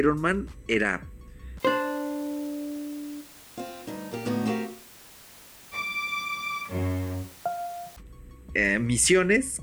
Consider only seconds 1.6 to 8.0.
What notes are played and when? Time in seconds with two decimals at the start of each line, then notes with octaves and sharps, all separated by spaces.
1.65 D4 C5
3.57 C4 F4
3.87 D2 G2 D#4
4.11 A#2 A#3 G4
4.25 A2 D3 B3 D#4 F#4
4.46 C4 F#4 G4 A#4 F5
5.74 D6
6.69 F#2
7.46 F5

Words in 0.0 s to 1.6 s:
Iron Man era